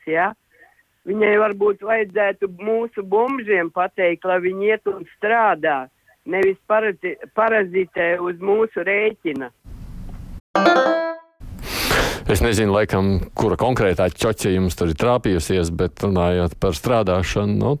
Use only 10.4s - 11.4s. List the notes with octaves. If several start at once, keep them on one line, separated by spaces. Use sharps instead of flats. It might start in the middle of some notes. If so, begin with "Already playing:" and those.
G3
F4
C4
E4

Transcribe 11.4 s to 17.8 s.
Es nezinu, laikam, kura konkrētā ķoķa jums tur ir trāpījusies, bet runājot par strādāšanu, nu,